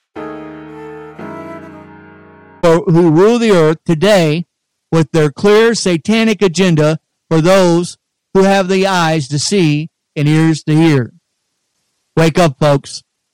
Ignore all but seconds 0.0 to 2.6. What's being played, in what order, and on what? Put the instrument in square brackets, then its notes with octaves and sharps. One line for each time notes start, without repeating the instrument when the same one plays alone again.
[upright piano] D#2 D#3 A3 D#4 A4 [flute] G#4
[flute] A4
D#4
[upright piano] F#2 D#3 G#3 [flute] E4
[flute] E4
D#4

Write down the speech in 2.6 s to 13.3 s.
are, who rule the earth today with their clear satanic agenda for those who have the eyes to see and ears to hear. Wake up, folks.